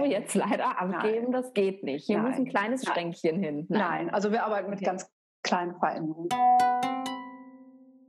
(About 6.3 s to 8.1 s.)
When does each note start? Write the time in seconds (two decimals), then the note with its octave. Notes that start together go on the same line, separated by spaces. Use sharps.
6.31 B3
6.59 B4
6.83 C4
7.06 B5